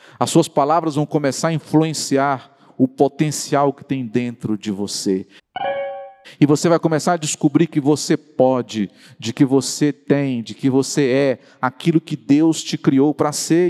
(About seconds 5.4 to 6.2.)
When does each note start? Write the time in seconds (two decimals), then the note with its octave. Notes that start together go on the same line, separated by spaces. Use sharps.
5.56 F#5
5.60 G5
5.64 C#5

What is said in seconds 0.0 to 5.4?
As suas palavras vão começar a influenciar o potencial que tem dentro de você.